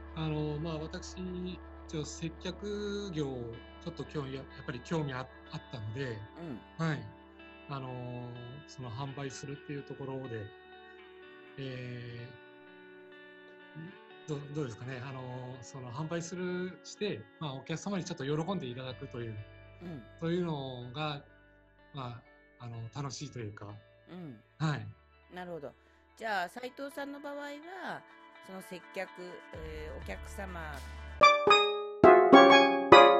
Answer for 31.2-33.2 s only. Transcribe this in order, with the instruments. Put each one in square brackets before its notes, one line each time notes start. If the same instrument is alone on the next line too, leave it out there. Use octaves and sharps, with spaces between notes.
[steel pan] D5 D6
G#4 D#6
F4 F#4 G#4 E5
C#4 F4 G4 C#5 C#6
G#5 C#6
F4 G#4 C#5 D5 B5 D#6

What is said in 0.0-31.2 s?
あのまあ私一応接客業ちょっと興味やっぱり興味あったんで、うん、はい。あのその販売するっていうところで、えー、どどうですかね。あのその販売するして、まあ、お客様にちょっと喜んでいただくという、うん、そういうのが、まあ、あの楽しいというか、うん、はい。なるほど。じゃあ斉藤さんの場合はその接客、えー、お客様